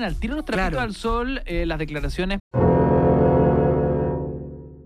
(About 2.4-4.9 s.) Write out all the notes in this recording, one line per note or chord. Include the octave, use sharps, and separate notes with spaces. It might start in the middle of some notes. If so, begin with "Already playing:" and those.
F1 D2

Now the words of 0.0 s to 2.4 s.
al tiro los trapitos Claro. al sol eh, las declaraciones